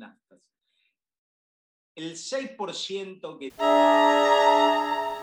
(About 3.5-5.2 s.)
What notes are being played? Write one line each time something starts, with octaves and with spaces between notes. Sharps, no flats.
D4 G#4 E5 A#5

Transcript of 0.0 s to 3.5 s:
naftas. El 6% que